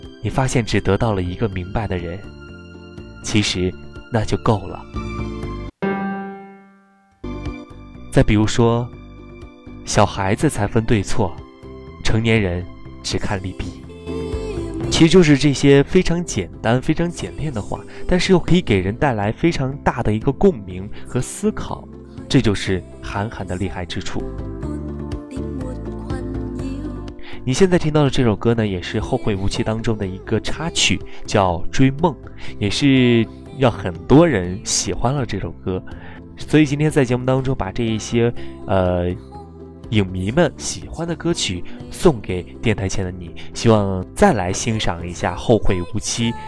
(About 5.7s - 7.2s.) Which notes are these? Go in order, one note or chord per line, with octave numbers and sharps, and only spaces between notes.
G3